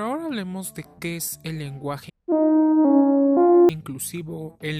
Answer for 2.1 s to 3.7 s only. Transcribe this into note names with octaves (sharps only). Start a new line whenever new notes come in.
F4
D#4
D#4
C#4
F4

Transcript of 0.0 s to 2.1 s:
ahora hablemos de qué es el lenguaje